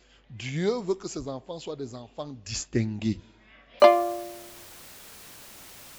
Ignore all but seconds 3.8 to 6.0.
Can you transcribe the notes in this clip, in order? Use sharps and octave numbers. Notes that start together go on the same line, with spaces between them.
F4 D5